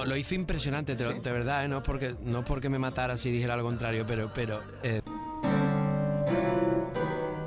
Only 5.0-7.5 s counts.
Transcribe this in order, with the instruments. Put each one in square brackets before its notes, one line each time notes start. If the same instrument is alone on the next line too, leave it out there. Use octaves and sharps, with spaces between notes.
[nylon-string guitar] D#4
D3 G3 C4 C#4 C#5
C3 E3 F#3 G3 E4 F4
D#3 F#3 G4 B4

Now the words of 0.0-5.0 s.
lo hizo impresionante, de verdad, ¿eh? no, es porque, no es porque me matara si dijera lo contrario, pero, pero eh,